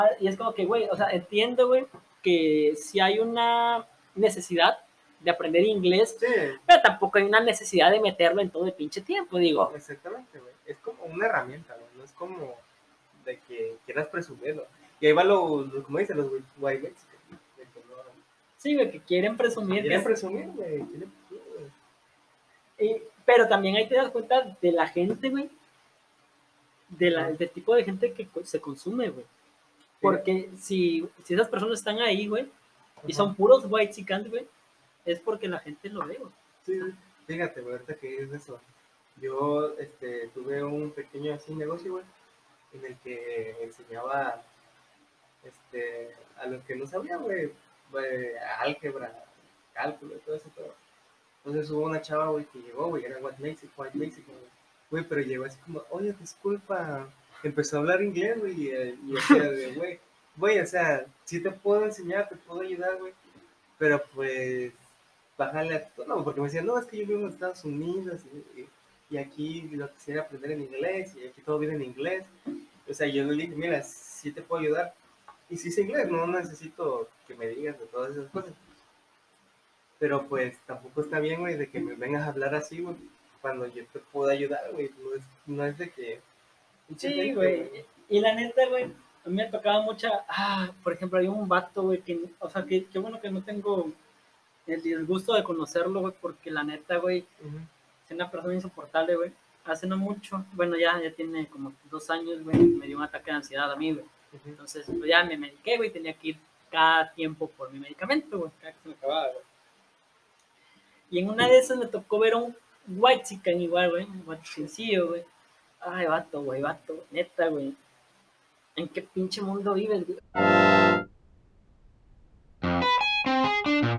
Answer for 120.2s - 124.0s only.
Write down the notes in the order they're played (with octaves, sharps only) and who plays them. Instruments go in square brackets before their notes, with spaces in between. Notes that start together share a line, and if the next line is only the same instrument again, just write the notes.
[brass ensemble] G2 A#2 F3 E5 F5 A5
[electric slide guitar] F2
B4
G#5
C4
G#4
D4
A#2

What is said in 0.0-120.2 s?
y es como que, güey, o sea, entiendo, güey, que si hay una necesidad de aprender inglés, Sí, pero tampoco hay una necesidad de meterlo en todo el pinche tiempo, digo. exactamente, güey. Es como una herramienta, güey. No es como de que quieras presumirlo. Y ahí va lo, lo como dicen los white Sí, güey, que quieren presumir. Quieren presumir, güey. Quieren y- pero también ahí te das cuenta de la gente, güey, de la, del tipo de gente que se consume, güey. Porque si, si esas personas están ahí, güey, y son puros white chicans, güey, es porque la gente lo ve, güey. Sí. Fíjate, güey, ahorita que es eso. Yo este, tuve un pequeño así negocio, güey, en el que enseñaba este, a los que no sabían, güey, güey, álgebra, cálculo y todo eso, todo. Entonces hubo una chava, güey, que llegó, güey, era White Mexico, White Mexico, güey. Pero llegó así como, oye, disculpa, empezó a hablar inglés, güey, y, eh, y decía, de, güey, güey, o sea, sí te puedo enseñar, te puedo ayudar, güey, pero pues, bájale a tu no, porque me decía, no, es que yo vivo en Estados Unidos y, y- aquí lo quisiera aprender en inglés y aquí todo viene en inglés. O sea, yo le dije, mira, sí te puedo ayudar. Y sí sé inglés, no necesito que me digas de todas esas cosas. Pero pues tampoco está bien, güey, de que me vengas a hablar así, güey, cuando yo te puedo ayudar, güey. No es, no es de que... Sí, güey. Y la neta, güey, a mí me tocaba mucha. Ah, por ejemplo, hay un vato, güey, que. O sea, que, qué bueno que no tengo el disgusto de conocerlo, güey, porque la neta, güey, es una persona insoportable, güey. Hace no mucho, bueno, ya, ya tiene como dos años, güey, me dio un ataque de ansiedad a mí, güey. Entonces, pues ya me mediqué, güey, tenía que ir cada tiempo por mi medicamento, güey, cada que se me acababa, güey. Y en una de esas me tocó ver a un white chicken igual, güey, un sencillo, güey. Ay, vato, güey, vato, neta, güey. ¿En qué pinche mundo vives, güey?